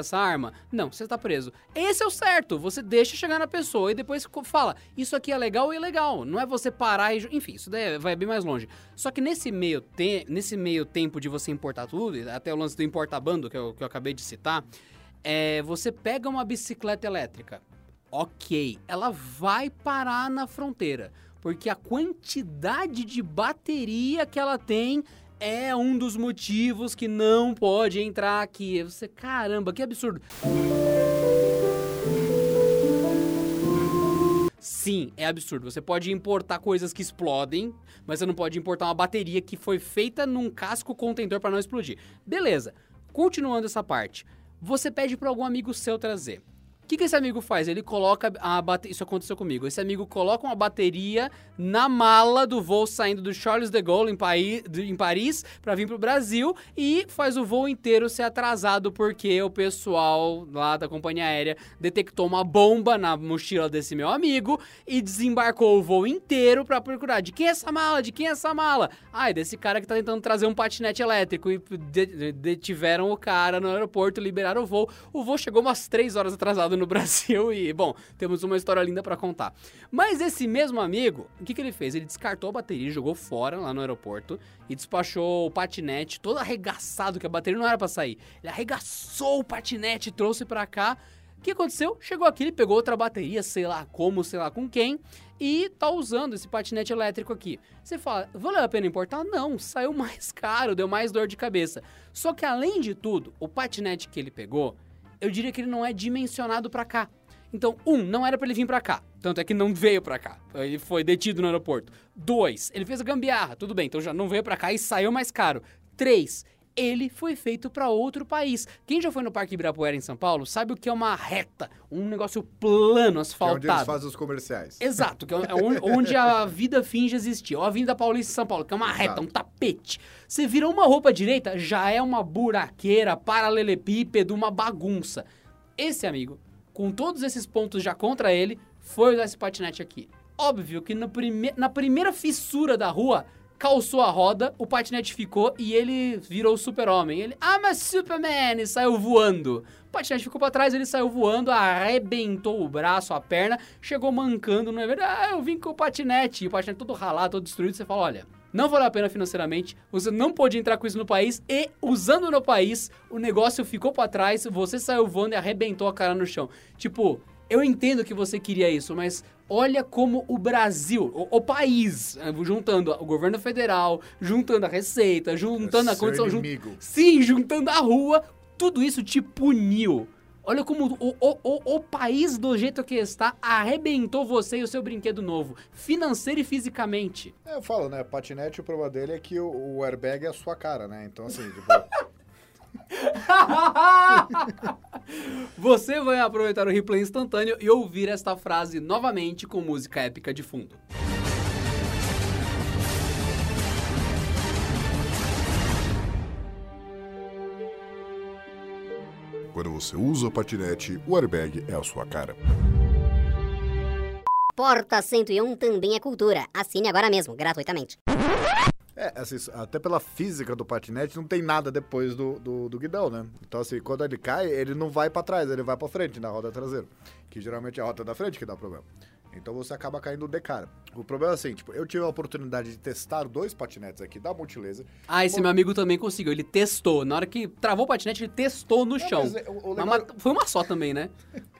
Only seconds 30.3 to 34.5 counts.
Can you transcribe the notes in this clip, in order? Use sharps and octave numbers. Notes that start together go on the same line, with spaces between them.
D2 D3 F3 E5
D5
D5
C5
B4
G4
G4
E1 E2 C3 E3 A4
B4
A4
B4
D4
E4
D4
E4
F1 E2 D3 F3 F4
F4
E4
F4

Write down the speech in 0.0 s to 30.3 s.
essa arma? Não, você tá preso. Esse é o certo. Você deixa chegar na pessoa e depois fala: Isso aqui é legal ou ilegal. Não é você parar e. Enfim, isso daí vai bem mais longe. Só que nesse meio, te... nesse meio tempo de você importar tudo, até o lance do importa-bando que eu, que eu acabei de citar, é, você pega uma bicicleta elétrica. Ok, ela vai parar na fronteira, porque a quantidade de bateria que ela tem é um dos motivos que não pode entrar aqui. Você, caramba, que absurdo.